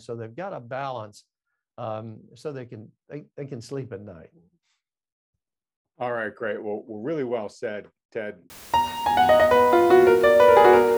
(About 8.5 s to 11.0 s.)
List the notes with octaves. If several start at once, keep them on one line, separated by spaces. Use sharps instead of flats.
A#5
G#5
F#5
D#5
D#5
B4
F4
F#4
A#4
D5
B4
A#4
G#4
F#4
A#4